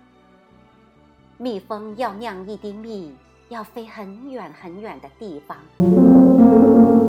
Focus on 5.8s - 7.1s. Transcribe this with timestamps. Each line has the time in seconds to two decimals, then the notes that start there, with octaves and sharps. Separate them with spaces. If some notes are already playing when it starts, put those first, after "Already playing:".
Already playing: F3 F#3
5.90 A3
5.96 C4
6.02 A#3
6.14 C4
6.26 C4
6.38 A#3
6.51 A3
6.62 C#4
6.74 A#3
6.87 A3